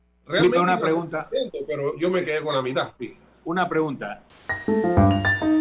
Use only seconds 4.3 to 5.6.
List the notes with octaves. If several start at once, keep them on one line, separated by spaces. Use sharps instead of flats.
A#6
A3
F3
G2
F7
A6
D#4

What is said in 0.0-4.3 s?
Realmente una pregunta. Pero yo me quedé con la mitad. Una pregunta.